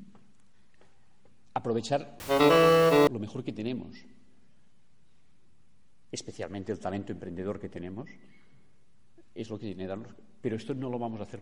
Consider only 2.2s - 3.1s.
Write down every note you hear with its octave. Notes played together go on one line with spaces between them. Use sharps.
C#3
D3
E3
D3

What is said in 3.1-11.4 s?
lo mejor que tenemos, especialmente el talento emprendedor que tenemos, es lo que tiene que darnos. Pero esto no lo vamos a hacer